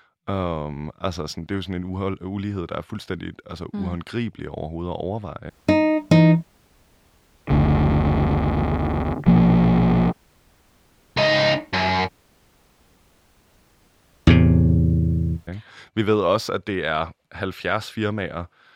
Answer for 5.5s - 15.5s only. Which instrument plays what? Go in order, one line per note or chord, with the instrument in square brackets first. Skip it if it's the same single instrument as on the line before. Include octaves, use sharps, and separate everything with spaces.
[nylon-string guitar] D#4
[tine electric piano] E3 [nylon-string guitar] D#4
[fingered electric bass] F#1 D2 D3
A#1 B2 F3 A#3
[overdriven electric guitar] C#2 D#4
F#2
[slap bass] E2 A2 C3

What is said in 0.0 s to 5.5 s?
Um, altså sådan, det er jo sådan en uhold, ulighed, der er fuldstændig altså, mm. uhåndgribelig overhovedet at overveje.